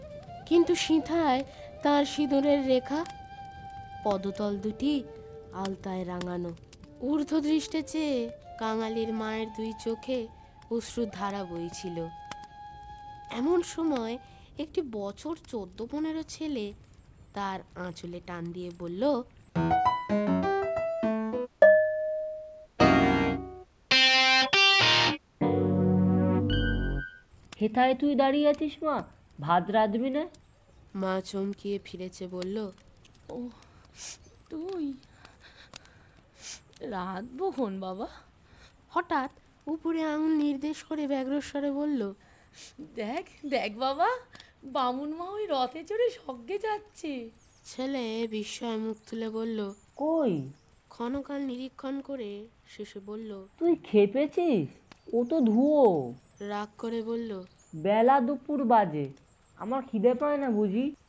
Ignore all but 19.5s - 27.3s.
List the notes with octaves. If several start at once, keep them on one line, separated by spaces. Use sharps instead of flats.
E2
F#5
B5
G#3
F#2
G4
E5
E5
A3
B3
D#5
C2 F#2 B2 D#3 A#3 F#4 D#5
C4
G4
A#2 D#4
G2 D3 F#3 A#3 B3
F#1 F#6 G6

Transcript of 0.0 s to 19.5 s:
কিন্তু সিঁথায় তার সিঁদুরের রেখা পদতল দুটি আলতায় রাঙানো। ঊর্ধ্ব দৃষ্টে চেয়ে কাঙালির মায়ের দুই চোখে অশ্রুর ধারা বইছিল। এমন সময় একটি বছর চোদ্দ পনেরো ছেলে তার আঁচলে টান দিয়ে বলল